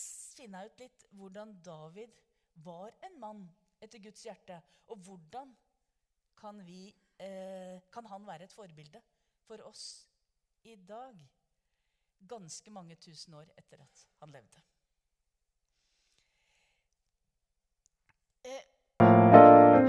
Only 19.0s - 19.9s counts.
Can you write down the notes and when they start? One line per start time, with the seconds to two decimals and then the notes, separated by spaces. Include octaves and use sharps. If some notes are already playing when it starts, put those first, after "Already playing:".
Already playing: A2 F3 A#3
19.32 A#3 D4 F4 A4 D#5
19.73 C4